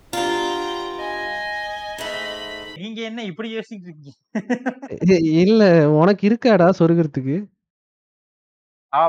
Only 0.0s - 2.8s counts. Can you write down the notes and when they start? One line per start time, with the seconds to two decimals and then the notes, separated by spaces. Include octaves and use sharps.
0.13 G2 B3 D4 F4 G5 A#5
0.99 D#5 G#5
1.98 G#2 A3 B5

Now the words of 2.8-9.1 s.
நீங்க என்ன இப்படி யோசிச்சுட்டு இருக்கீங்க? இல்ல. உனக்கு இருக்காடா சொருகிறதுக்கு? ஆ